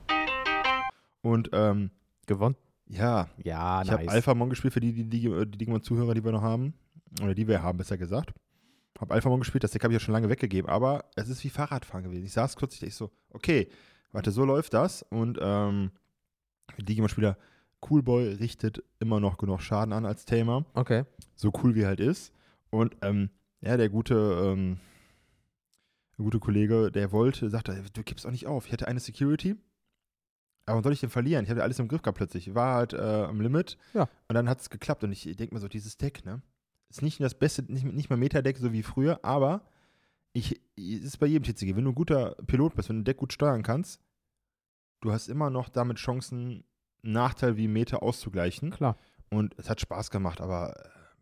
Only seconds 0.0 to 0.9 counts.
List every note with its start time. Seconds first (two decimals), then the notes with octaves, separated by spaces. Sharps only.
0.09 D#4 G4
0.27 C4
0.46 D#4 G4
0.64 C4 G5 C6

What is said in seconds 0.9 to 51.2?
Und ähm, Gewonnen? ja, Ja, ich habe nice. Alphamon gespielt für die, die, die, die Digimon-Zuhörer, die wir noch haben. Oder die wir haben, besser gesagt. Habe Alphamon gespielt, das Deck habe ich ja schon lange weggegeben, aber es ist wie Fahrradfahren gewesen. Ich saß kurz, ich dachte so, okay, warte, so läuft das. Und ähm, Digimon-Spieler Coolboy richtet immer noch genug Schaden an als Thema. Okay. So cool wie er halt ist. Und ähm, ja, der gute, ähm, gute Kollege, der wollte, sagte, du gibst auch nicht auf. Ich hatte eine Security. Aber wann soll ich denn verlieren? Ich hatte alles im Griff gehabt plötzlich. Ich war halt äh, am Limit. Ja. Und dann hat es geklappt. Und ich denke mir so, dieses Deck, ne? Ist nicht das beste, nicht, nicht mal Meta-Deck so wie früher, aber ich, es ist bei jedem TCG. Wenn du ein guter Pilot bist, wenn du ein Deck gut steuern kannst, du hast immer noch damit Chancen, Nachteil wie Meta auszugleichen. Klar. Und es hat Spaß gemacht, aber äh,